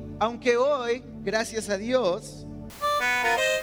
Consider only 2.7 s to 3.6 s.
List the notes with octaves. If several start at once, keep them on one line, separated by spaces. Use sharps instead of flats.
D5
B3
B3 F4 A#4
C5 D#5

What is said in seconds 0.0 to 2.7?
aunque hoy, gracias a Dios,